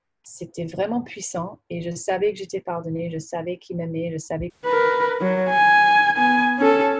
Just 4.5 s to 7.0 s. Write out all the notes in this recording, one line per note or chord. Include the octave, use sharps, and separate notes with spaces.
A#4 B4
F#3
G#5
B3 G#5
C#4 A4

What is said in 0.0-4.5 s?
c'était vraiment puissant et je savais que j'étais pardonnée, je savais qu'il m'aimait, je savais